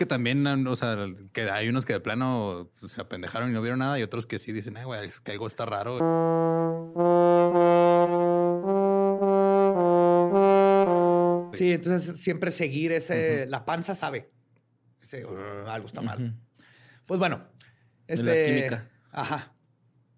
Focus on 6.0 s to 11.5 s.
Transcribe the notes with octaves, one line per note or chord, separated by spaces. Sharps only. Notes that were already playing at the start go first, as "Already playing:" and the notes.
Already playing: E3
F3
F3
F3
G3
G3
F3
G3
F3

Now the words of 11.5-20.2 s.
y- Sí, entonces siempre seguir ese, la panza sabe, Ese, "Ugh, algo está mal. Pues bueno, este, la química. ajá.